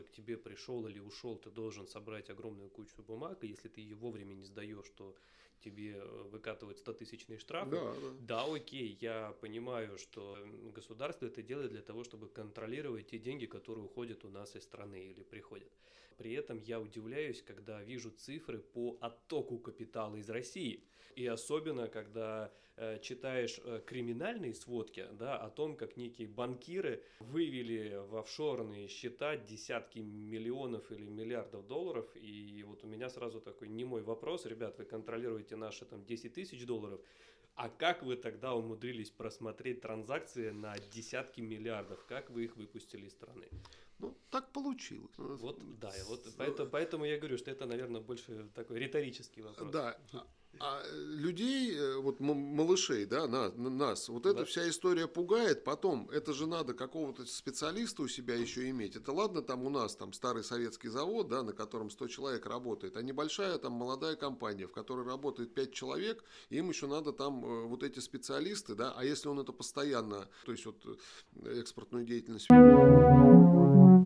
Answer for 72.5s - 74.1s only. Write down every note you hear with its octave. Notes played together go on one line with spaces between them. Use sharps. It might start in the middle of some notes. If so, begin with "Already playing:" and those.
Already playing: D#2 B3
C#3
D#2
C#3
F3
C#3
F#3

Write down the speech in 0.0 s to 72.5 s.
к тебе пришел или ушел, ты должен собрать огромную кучу бумаг, и если ты ее вовремя не сдаешь, то тебе э, выкатывают 100-тысячные штрафы. Да, да. да, окей, я понимаю, что государство это делает для того, чтобы контролировать те деньги, которые уходят у нас из страны или приходят. При этом я удивляюсь, когда вижу цифры по оттоку капитала из России. И особенно, когда э, читаешь э, криминальные сводки да, о том, как некие банкиры вывели в офшорные счета десятки миллионов или миллиардов долларов. И вот у меня сразу такой не мой вопрос, ребят, вы контролируете наши там 10 тысяч долларов, а как вы тогда умудрились просмотреть транзакции на десятки миллиардов? Как вы их выпустили из страны? Ну, так получилось. Вот, да, вот поэтому, поэтому я говорю, что это, наверное, больше такой риторический вопрос. Да, а людей, э, вот малышей, да, нас, нас вот да. эта вся история пугает. Потом, это же надо какого-то специалиста у себя еще иметь. Это ладно, там у нас там старый советский завод, да, на котором 100 человек работает, а небольшая там молодая компания, в которой работает 5 человек, им еще надо там э, вот эти специалисты, да, а если он это постоянно, то есть вот э, экспортную деятельность